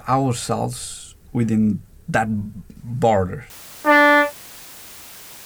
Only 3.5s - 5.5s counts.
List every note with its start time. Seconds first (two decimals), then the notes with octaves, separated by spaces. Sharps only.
3.86 D4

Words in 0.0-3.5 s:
ourselves within that border.